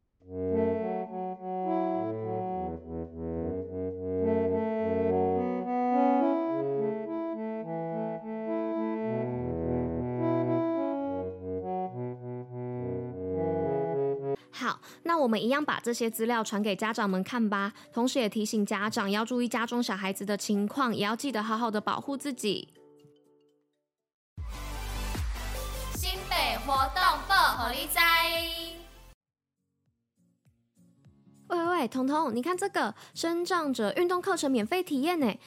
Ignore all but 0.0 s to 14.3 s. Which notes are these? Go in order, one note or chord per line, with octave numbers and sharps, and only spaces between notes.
F#2
A3
F#3
F#3
F#3
E4
A2
F#3
E2
E2
E2
F#2
F#2
F#2
A3
A3
F#2
F#3
B3
B3
C#4
E4
C#3
A3
E4
A3
E3
A3
A3
E4
A3
B2
E2
B2
B2
E4
E4
C#4
F#2
F#2
F#3
B2
B2
B2
F#2
F#2
E3
C#3
C#3
C#3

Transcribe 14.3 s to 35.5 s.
好，那我们一样把这些资料传给家长们看吧，同时也提醒家长要注意家中小孩子的情况，也要记得好好的保护自己。新北活动报虎哩知。喂喂喂，彤彤，你看这个生长者运动课程免费体验呢！